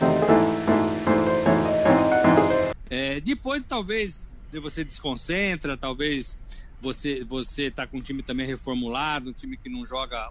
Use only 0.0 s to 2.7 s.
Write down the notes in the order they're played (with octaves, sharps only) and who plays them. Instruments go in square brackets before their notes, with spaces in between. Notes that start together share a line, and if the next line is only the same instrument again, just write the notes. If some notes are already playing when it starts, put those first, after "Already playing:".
Already playing: [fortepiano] E2 C3 D#3 A3 C4 C5 D#5
G#4
G#2 E3 A3 A4
G#2 E3 A3
G#2 E3 A3 C5
C5
G#2 E3 A3 C#5
D#5
G#2 E3 C4 C#5
D#5
F#5
G#2 E3 C4 E5
G#4
C5